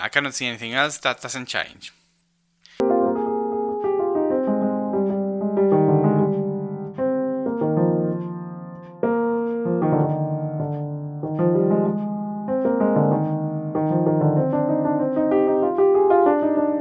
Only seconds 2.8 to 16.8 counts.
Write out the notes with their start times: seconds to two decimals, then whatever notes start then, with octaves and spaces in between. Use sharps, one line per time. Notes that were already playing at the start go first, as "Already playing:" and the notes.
Already playing: A#3 C4 G4
2.90 F4
3.00 C4
3.06 A#3
3.15 G#4
3.26 G#4
3.52 G#4
3.68 G#4
3.84 G4
3.99 F4
4.15 D#4
4.30 C4
4.47 G#3
4.62 G#3
4.93 G3
5.10 G3
5.41 G#3
5.57 G3
5.72 D#3
5.88 D3
6.04 G#3
6.19 G3
6.98 C4
7.46 A#3
7.61 D#3
7.77 F3
9.03 A#3
9.65 F3
9.82 D#3
9.92 D3
10.02 D#3
10.59 D3
11.23 D#3
11.39 F3
11.55 G3
11.70 G#3
11.86 G#3
12.48 C4
12.65 A#3
12.80 G#3
12.96 D3
13.11 D#3
13.75 D#3
13.90 F3
14.06 D#3
14.21 D3
14.37 C4
14.53 D4
14.69 D#4
14.85 D4
14.99 C4
15.16 D#4
15.31 G4
15.47 D#4
15.62 F4
15.78 G4
15.94 G#4
16.10 F4
16.26 D4
16.42 D#4
16.57 D4